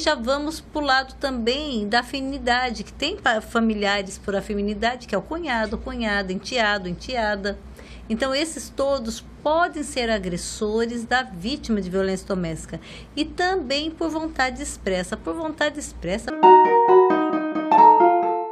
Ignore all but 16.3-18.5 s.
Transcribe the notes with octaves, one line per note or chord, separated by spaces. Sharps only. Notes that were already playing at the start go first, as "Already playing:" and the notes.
Already playing: D#4
F#4 A#5
A#4
F#4 B5
D#4
D#4
D#4
A5
A4 A#5
F4
A4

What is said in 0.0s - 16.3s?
já vamos para o lado também da afinidade, que tem familiares por afinidade, que é o cunhado, cunhada, enteado, enteada. Então, esses todos podem ser agressores da vítima de violência doméstica. E também por vontade expressa. Por vontade expressa,